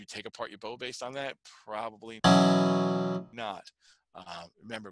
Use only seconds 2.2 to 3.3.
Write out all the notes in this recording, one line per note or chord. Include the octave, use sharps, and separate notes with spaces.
B2 E3 F#3 C#4